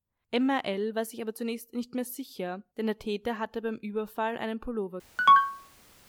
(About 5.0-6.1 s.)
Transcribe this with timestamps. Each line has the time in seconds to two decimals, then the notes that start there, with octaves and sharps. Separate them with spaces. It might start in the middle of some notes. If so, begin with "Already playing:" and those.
5.19 F#6
5.28 C#6
5.36 G6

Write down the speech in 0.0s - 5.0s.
Emma L. war sich aber zunächst nicht mehr sicher, denn der Täter hatte beim Überfall einen Pullover